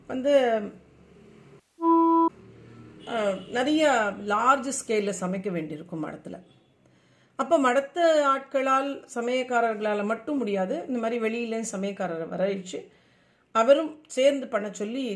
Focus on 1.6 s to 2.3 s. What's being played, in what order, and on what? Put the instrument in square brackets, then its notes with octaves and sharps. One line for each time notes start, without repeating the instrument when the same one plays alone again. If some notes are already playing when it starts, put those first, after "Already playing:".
[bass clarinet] E4